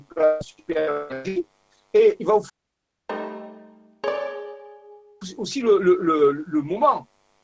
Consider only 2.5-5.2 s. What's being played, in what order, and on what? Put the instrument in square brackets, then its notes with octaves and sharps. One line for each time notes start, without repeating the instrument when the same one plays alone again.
[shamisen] G3 A3 D#4
[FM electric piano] G#4 [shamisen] C#5 D5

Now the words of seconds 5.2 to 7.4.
aussi le, le, le, moment.